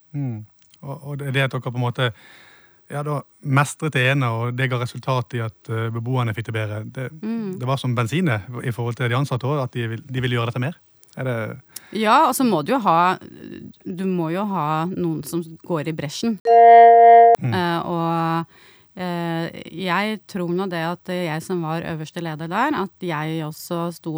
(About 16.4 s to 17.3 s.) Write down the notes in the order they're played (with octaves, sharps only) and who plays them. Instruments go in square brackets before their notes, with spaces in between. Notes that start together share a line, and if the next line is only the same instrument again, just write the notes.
[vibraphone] A#4 F5